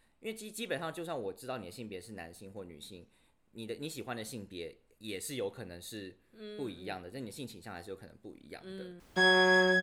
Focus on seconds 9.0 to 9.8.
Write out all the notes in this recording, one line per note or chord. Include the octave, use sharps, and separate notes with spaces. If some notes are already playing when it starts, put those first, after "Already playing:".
F#3 G#6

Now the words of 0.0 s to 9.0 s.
因为基基本上就算我知道你的性别是男性或女性，你的你喜欢的性别。也是有可能是不一样的，但你的性倾向还是有可能不一样的，